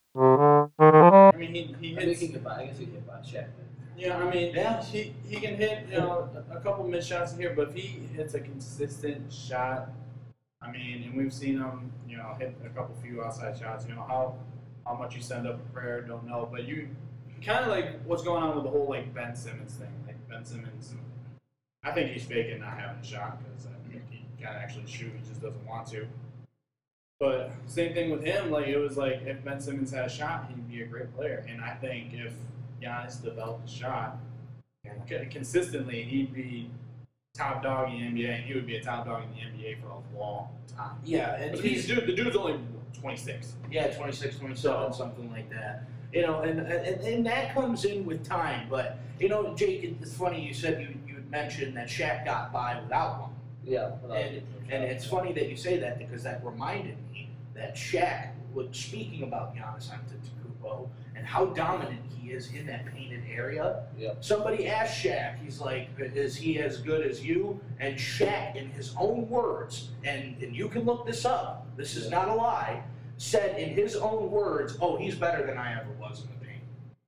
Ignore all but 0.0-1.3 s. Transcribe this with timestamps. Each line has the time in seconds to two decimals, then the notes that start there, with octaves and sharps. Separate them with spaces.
0.17 C3
0.37 D3
0.80 D#3
0.92 D#3
1.02 F3
1.11 G3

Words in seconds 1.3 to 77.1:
I mean, he he I think he could buy. I guess he could buy Shaq. Yeah, I mean, Yeah. he he can hit you know a a couple missed shots here, but if he hits a consistent shot, I mean, and we've seen him, you know, hit a couple few outside shots. You know how how much you send up a prayer, don't know, but you kind of like what's going on with the whole like Ben Simmons thing. Like Ben Simmons, I think he's faking not having a shot because I think he can't actually shoot, he just doesn't want to. But same thing with him. Like it was like if Ben Simmons had a shot, he'd be a great player. And I think if Giannis developed a shot consistently, he'd be top dog in the NBA, and he would be a top dog in the NBA for a long time. yeah, and But he's dude. The dude's only 26. Yeah, 26, 27, something like that. You know, and, and and that comes in with time. But you know, Jake, it's funny you said you you mentioned that Shaq got by without one, Yeah. without- and and it's funny that you say that because that reminded me that Shaq was speaking about Giannis Antetokounmpo and how dominant he is in that painted area. Yeah. Somebody asked Shaq, he's like, "Is he as good as you?" And Shaq, in his own words, and and you can look this up. This is not a lie said in his own words, "Oh, he's better than I ever was in the paint.